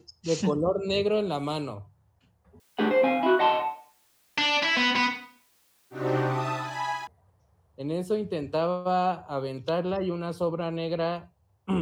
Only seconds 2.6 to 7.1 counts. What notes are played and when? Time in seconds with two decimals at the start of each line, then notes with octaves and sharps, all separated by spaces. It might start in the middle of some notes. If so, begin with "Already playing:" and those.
2.79 A3 D4 G4 G#4 F#5
2.91 C5
3.03 C4 F5 G#5
3.23 E4 F#4
3.39 D#5 F#5 A5 C6
4.38 D4
4.63 E4
4.77 B3
4.96 B3
5.89 C3 C4 D4 D#4 F#4 G4
6.25 E5 A5 D#6
6.55 G#5 B5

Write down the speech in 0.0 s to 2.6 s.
de color negro en la mano.